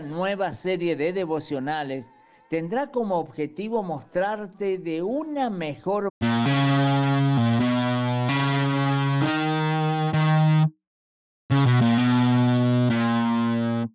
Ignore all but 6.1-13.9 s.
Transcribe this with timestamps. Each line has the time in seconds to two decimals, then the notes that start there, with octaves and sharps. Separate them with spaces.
6.22 A#2
6.45 C#3
7.37 A#2
7.60 B2
8.29 C#3
9.21 D#3
10.14 D#3
11.51 C#3
11.67 B2
11.82 A#2
11.98 B2
12.90 A#2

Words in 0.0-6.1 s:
nueva serie de devocionales tendrá como objetivo mostrarte de una mejor